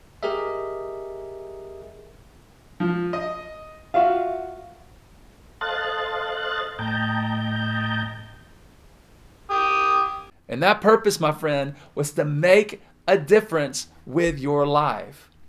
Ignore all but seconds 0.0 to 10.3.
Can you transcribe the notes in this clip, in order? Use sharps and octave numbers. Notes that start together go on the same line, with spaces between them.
G4 G#4 A#4 D#5 E5
F3
D#5
F4 F#4 E5 F5
A4 C5 D#5 F5 F#6 A6
A2 D#5 G5 A5 A#5 G6
G4 D#6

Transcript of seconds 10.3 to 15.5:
And that purpose, my friend, was to make a difference with your life.